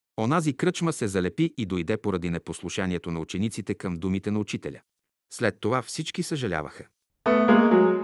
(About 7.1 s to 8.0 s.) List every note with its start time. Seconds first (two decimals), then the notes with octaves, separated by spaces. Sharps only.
7.26 A3 B3
7.48 G#3 A#3
7.71 F#3 G#3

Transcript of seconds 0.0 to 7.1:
Онази кръчма се залепи и дойде поради непослушанието на учениците към думите на учителя. След това всички съжаляваха.